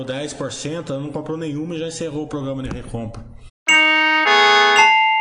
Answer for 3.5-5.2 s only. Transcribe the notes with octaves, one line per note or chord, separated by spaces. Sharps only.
D#4 C#7 F7
A3 B3 G#4
A5 C7 F7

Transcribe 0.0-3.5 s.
10%, ela não comprou nenhuma e já encerrou o programa de recompra.